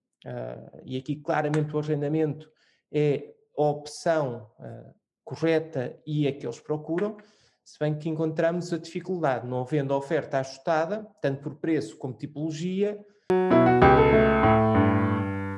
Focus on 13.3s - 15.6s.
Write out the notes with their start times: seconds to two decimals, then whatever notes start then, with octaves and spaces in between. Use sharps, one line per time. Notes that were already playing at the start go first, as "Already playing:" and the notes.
Already playing: F#3
13.51 B2 E4
13.66 F#4
13.82 C#2 G4
13.97 A4
14.13 A3
14.43 A2
14.74 G2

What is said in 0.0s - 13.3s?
uh, e aqui claramente o arrendamento é a opção uh, correta e a que eles procuram, se bem que encontramos a dificuldade, não havendo oferta ajustada, tanto por preço como tipologia,